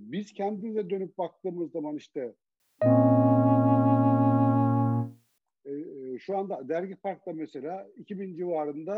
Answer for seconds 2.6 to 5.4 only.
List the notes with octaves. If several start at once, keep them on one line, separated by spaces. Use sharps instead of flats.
A#2 C4 C#4 D#5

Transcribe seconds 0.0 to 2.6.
biz kendimize dönüp baktığımız zaman işte